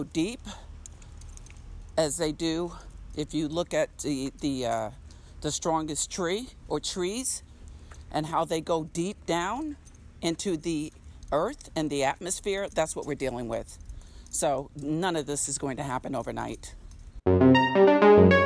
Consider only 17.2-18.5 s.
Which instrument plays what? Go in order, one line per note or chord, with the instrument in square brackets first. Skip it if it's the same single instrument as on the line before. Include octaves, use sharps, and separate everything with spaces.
[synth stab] F#2
C3
A#5
G3
D4
G#3
F#2
C#5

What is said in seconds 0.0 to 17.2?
deep, as they do. If you look at the the uh, the strongest tree or trees, and how they go deep down into the earth and the atmosphere, that's what we're dealing with. So none of this is going to happen overnight.